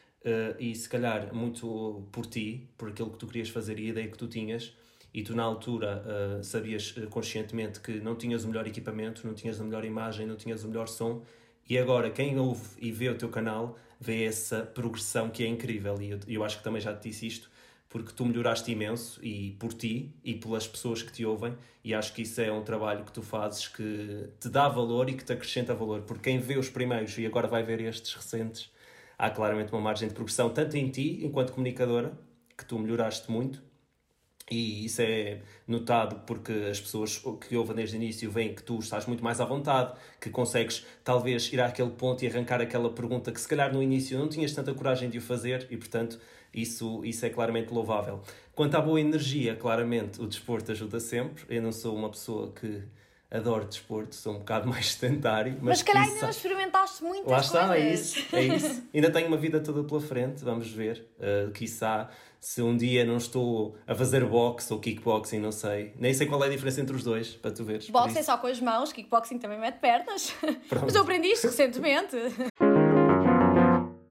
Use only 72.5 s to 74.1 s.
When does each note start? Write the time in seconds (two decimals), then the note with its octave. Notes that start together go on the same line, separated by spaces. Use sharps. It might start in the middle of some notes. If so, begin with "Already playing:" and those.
72.60 G#3 C#4 F4
72.76 D#3
72.92 G#3 C#4 F4
73.09 F#2
73.25 F3 B3 F4
73.40 F#2
73.56 F3 B3 F4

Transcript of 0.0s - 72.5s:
uh, e se calhar muito por ti, por aquilo que tu querias fazer e a ideia que tu tinhas, e tu na altura uh, sabias uh, conscientemente que não tinhas o melhor equipamento, não tinhas a melhor imagem, não tinhas o melhor som, e agora quem ouve e vê o teu canal vê essa progressão que é incrível, e eu, eu acho que também já te disse isto, porque tu melhoraste imenso e por ti e pelas pessoas que te ouvem, e acho que isso é um trabalho que tu fazes que te dá valor e que te acrescenta valor, porque quem vê os primeiros e agora vai ver estes recentes, há claramente uma margem de progressão, tanto em ti, enquanto comunicadora, que tu melhoraste muito, e isso é notado porque as pessoas que ouvem desde o início veem que tu estás muito mais à vontade, que consegues talvez ir àquele ponto e arrancar aquela pergunta que se calhar no início não tinhas tanta coragem de o fazer e, portanto, isso, isso é claramente louvável. Quanto à boa energia, claramente o desporto ajuda sempre. Eu não sou uma pessoa que adoro desporto, sou um bocado mais sedentário. Mas, mas calhar ainda não experimentaste muitas Lá está, coisas. é isso, é isso. ainda tenho uma vida toda pela frente, vamos ver. Uh, quiçá, se um dia não estou a fazer boxe ou kickboxing, não sei. Nem sei qual é a diferença entre os dois, para tu veres. Boxe é só com as mãos, kickboxing também mete pernas. Pronto. Mas eu aprendi isto recentemente.